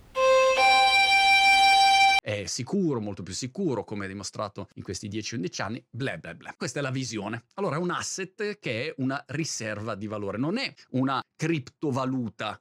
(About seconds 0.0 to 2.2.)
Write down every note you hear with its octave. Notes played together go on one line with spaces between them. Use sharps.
C5
G5